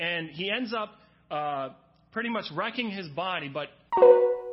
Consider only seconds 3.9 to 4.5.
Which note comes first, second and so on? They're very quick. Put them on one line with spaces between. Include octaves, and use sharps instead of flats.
A#5 F#4 B4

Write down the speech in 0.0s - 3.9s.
and he ends up uh, pretty much wrecking his body, but